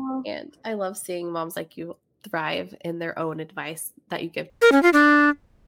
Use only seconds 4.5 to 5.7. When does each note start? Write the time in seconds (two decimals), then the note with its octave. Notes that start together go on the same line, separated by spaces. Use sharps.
4.62 A#4
4.72 C#4
4.83 F4
4.93 D4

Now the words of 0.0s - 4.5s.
And i love seeing moms like you thrive in their own advice that you give